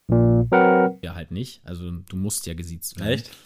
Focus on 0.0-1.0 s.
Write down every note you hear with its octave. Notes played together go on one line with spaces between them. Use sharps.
A#1 A#2
F#3 C4 A#4 B4 F#5